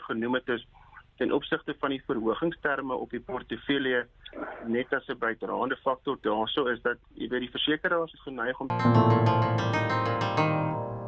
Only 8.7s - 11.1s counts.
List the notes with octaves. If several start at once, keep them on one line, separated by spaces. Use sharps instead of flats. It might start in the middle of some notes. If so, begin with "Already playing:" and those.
Already playing: A#2 F3
C4
A#2
A2 A3
A#2
F3
A#2
G3
D#4
C4
A#2
G3
D#3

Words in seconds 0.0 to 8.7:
genoem het is ten opsigte van die verhogingsterme op die portefeulje net as 'n bydraende faktor daarso is dat jy weet die versekeraars is geneig om